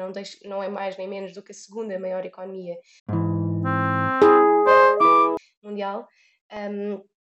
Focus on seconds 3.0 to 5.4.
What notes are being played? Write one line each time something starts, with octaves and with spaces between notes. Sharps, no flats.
G#2 E3
C4
E4 G#4
C5 D5 D#5
E4 B4 D6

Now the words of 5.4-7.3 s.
mundial, um,